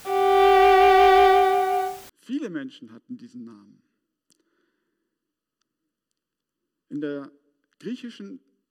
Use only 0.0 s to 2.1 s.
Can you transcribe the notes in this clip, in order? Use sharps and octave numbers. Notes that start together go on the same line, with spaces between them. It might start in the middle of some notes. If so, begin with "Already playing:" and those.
G4 F#5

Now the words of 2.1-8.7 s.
Viele Menschen hatten diesen Namen. In der griechischen